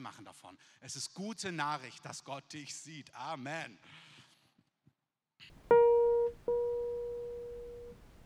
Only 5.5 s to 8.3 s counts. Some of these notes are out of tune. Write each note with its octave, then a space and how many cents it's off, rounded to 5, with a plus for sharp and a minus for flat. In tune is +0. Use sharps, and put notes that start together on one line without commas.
A#4 +20
A#4 +45